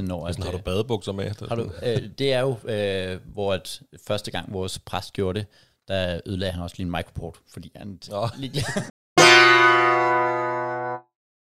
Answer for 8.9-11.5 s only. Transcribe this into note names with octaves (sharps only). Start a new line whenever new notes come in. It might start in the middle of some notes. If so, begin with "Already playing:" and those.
B2 B3 F4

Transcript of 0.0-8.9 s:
Når, altså, har du badebukser med? Har du, øh, det er jo, øh, hvor at første gang vores præst gjorde det, der ødelagde han også lige en microport, fordi han oh. lige,